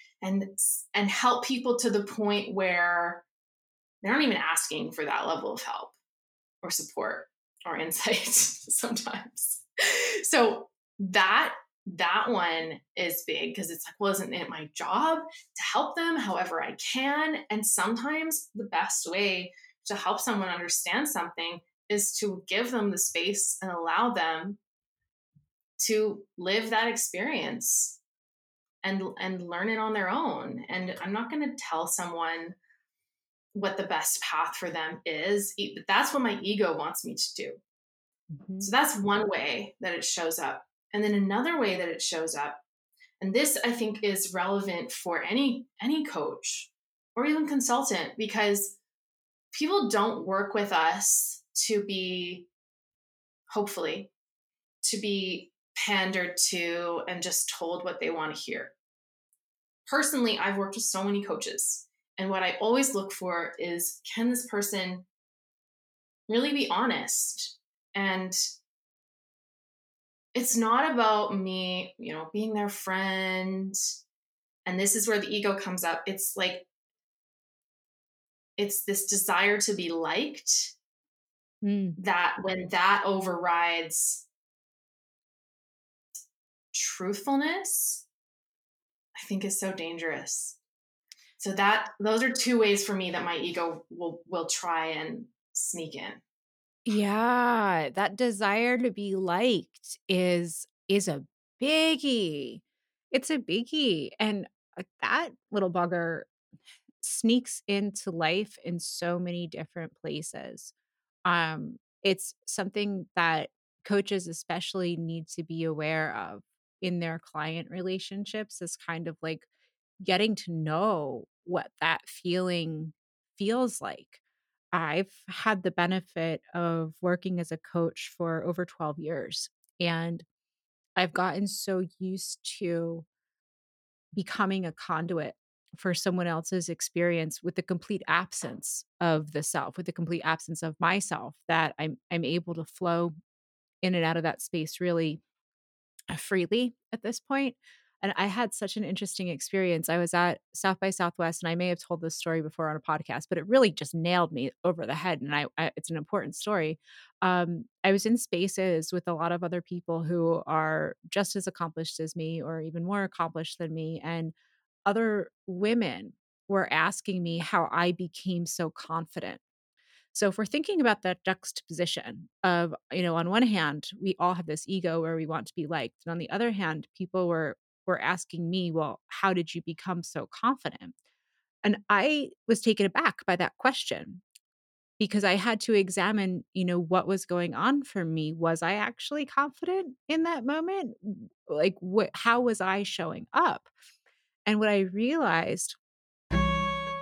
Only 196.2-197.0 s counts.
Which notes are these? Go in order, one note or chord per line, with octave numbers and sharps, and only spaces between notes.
B1 E3 G3 C#5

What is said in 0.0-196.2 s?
and and help people to the point where they're not even asking for that level of help or support or insight sometimes. So that that one is big because it's like, well, isn't it my job to help them however I can? And sometimes the best way to help someone understand something is to give them the space and allow them to live that experience and and learn it on their own. And I'm not going to tell someone what the best path for them is. But that's what my ego wants me to do. Mm-hmm. So that's one way that it shows up. And then another way that it shows up, and this I think is relevant for any any coach or even consultant because people don't work with us to be hopefully to be pandered to and just told what they want to hear. Personally, I've worked with so many coaches and what I always look for is can this person really be honest? And it's not about me, you know, being their friend. And this is where the ego comes up. It's like, it's this desire to be liked mm. that when that overrides truthfulness, I think is so dangerous so that those are two ways for me that my ego will will try and sneak in yeah that desire to be liked is is a biggie it's a biggie and uh, that little bugger sneaks into life in so many different places um it's something that coaches especially need to be aware of in their client relationships is kind of like getting to know what that feeling feels like. I've had the benefit of working as a coach for over 12 years, and I've gotten so used to becoming a conduit for someone else's experience with the complete absence of the self, with the complete absence of myself, that I'm I'm able to flow in and out of that space really uh, freely at this point. And I had such an interesting experience. I was at South by Southwest, and I may have told this story before on a podcast, but it really just nailed me over the head. And I, I it's an important story. Um, I was in spaces with a lot of other people who are just as accomplished as me, or even more accomplished than me, and other women were asking me how I became so confident so if we're thinking about that juxtaposition of, you know, on one hand, we all have this ego where we want to be liked. And on the other hand, people were were asking me, well, how did you become so confident? And I was taken aback by that question because I had to examine, you know, what was going on for me. Was I actually confident in that moment? Like, what, how was I showing up? And what I realized